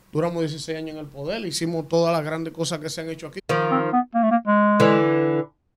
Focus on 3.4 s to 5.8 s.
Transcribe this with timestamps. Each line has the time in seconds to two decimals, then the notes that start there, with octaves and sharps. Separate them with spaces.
3.49 D#3 F3
3.71 C4
3.93 B3
4.15 A#3
4.23 A3
4.31 A#3
4.47 G#3
4.80 D3 E3